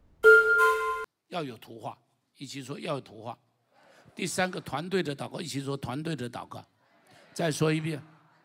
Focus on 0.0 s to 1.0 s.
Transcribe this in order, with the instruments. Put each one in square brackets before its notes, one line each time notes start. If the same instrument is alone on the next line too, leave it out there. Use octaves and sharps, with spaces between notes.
[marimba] A4 [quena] F6
[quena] C6